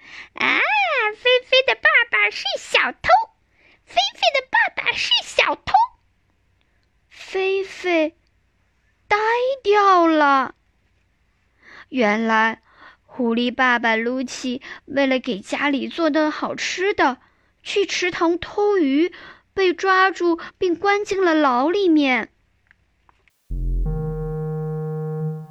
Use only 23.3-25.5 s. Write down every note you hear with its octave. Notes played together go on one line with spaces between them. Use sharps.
F1
D#3